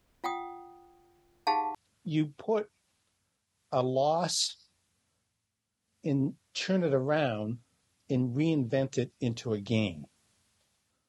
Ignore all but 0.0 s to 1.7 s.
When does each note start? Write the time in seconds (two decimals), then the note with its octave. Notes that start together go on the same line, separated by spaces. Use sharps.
0.24 F4 F#5 G5 D#6
1.47 D#4 G4 G#4 F5 F#5 A5